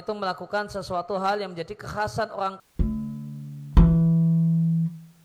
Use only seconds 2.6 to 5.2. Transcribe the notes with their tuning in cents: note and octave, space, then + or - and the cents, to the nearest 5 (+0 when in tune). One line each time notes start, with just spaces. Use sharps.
D3 -40 A3 +0
E3 +0 E4 +0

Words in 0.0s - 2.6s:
itu melakukan sesuatu hal yang menjadi kekhasan orang